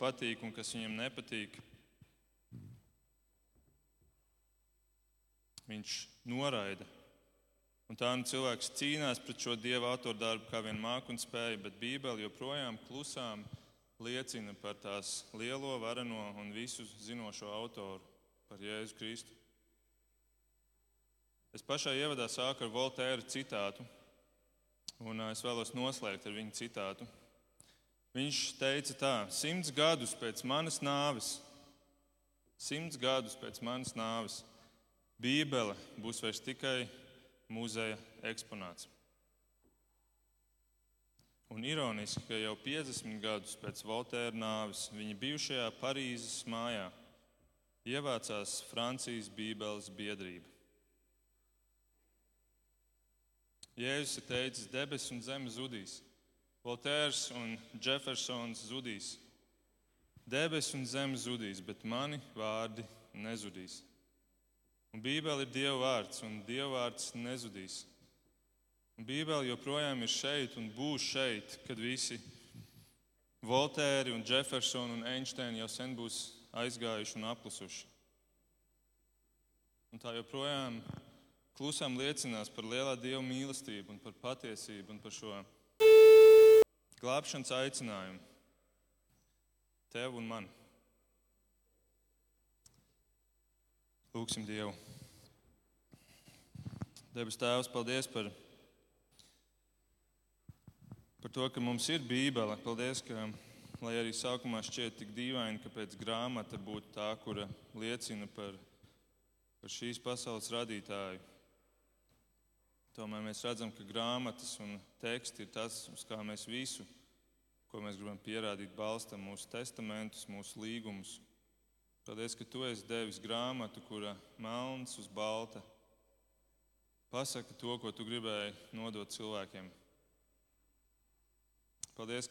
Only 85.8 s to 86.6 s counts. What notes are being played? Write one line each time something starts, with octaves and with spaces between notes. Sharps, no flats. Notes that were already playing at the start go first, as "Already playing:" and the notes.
Already playing: A4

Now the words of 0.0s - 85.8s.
patīk un kas viņam nepatīk. Viņš noraida. Un tā nu cilvēks cīnās pret šo dieva autoru darbu, kā vien māku un spēju, bet Bībele joprojām klusām liecina par tās lielo, vareno un visu zinošo autoru, par Jēzu Kristu. Es pašā ievadā sāku ar Voltēra citātu, un es vēlos noslēgt ar viņa citātu. Viņš teica tā: simts gadus pēc manas nāves, simts gadus pēc manas nāves, Bībele būs vairs tikai muzeja eksponāts. Un ironiski, ka jau 50 gadus pēc Voltēra nāves viņa bijušajā Parīzes mājā ievācās Francijas Bībeles biedrība. Jēzus ir teicis, debesis un zeme zudīs, Voltērs un Jeffersons zudīs. Debesis un zeme zudīs, bet mani vārdi nezudīs. Un Bībele ir Dieva vārds, un Dieva vārds nezudīs. Un Bībele joprojām ir šeit un būs šeit, kad visi Voltēri, un Jeffersoni un Einsteini jau sen būs aizgājuši un apklusuši. Un tā joprojām klusām liecinās par lielā Dieva mīlestību un par patiesību un par šo